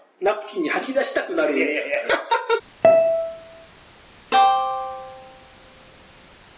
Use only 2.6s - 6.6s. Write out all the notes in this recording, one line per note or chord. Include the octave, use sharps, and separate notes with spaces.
E5
C5 G5 D6